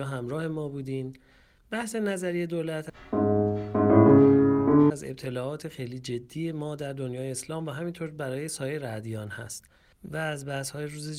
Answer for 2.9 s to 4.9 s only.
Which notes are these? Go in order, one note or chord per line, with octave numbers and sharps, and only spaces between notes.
G#2
G#2
A2
C#3
D3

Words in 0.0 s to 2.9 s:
همراه ما بودین. بحث نظریه دولت